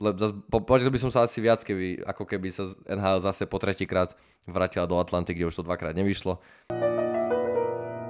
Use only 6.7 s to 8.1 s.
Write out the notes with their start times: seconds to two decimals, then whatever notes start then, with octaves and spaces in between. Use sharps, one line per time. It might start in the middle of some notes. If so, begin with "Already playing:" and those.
Already playing: A#2 F3 D#5 F#5
6.82 D5
6.98 D#5
7.14 E5
7.30 B4
7.45 B4
7.55 A#4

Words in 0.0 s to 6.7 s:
Po, počul by som sa asi viac, keby, ako keby sa NHL zase po tretíkrát vrátila do Atlanty, kde už to dvakrát nevyšlo.